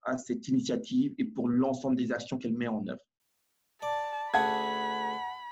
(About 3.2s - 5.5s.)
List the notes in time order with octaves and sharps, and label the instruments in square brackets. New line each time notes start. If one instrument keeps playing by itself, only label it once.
[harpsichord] D5 [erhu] A5
[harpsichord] D2 C#4 G#4 [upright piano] F#5 A5 G#6 [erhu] B5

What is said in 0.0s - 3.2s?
cette initiative et pour l'ensemble des actions qu'elle met en œuvre.